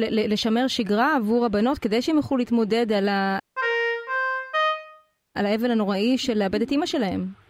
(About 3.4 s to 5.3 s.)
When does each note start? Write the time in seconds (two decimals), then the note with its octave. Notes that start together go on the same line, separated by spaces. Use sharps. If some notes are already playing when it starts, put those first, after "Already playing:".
3.57 C5
3.62 A#4
4.08 C5
4.54 D#5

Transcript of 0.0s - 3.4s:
לשמר שגרה עבור הבנות כדי שהם יוכלו להתמודד על, ה...